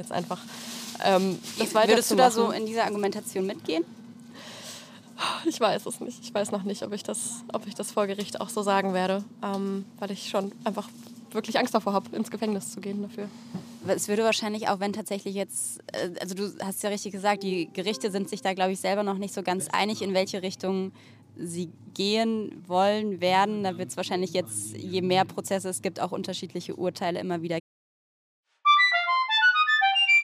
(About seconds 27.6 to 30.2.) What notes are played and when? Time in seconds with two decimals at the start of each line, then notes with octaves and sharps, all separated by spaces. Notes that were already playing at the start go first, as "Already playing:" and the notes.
28.65 D6
28.78 B6
28.93 F5
29.07 C6
29.28 A5
29.41 F#6
29.54 D#6
29.67 A6
29.81 G5
29.94 F7
30.08 D7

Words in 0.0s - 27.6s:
Jetzt einfach ähm, das Würdest du da so in dieser Argumentation mitgehen? Ich weiß es nicht. Ich weiß noch nicht, ob ich das, ob ich das vor Gericht auch so sagen werde, ähm, weil ich schon einfach wirklich Angst davor habe, ins Gefängnis zu gehen dafür. Es würde wahrscheinlich auch, wenn tatsächlich jetzt, äh, also du hast ja richtig gesagt, die Gerichte sind sich da, glaube ich, selber noch nicht so ganz einig, in welche Richtung sie gehen wollen werden. Da wird es wahrscheinlich jetzt, je mehr Prozesse es gibt, auch unterschiedliche Urteile immer wieder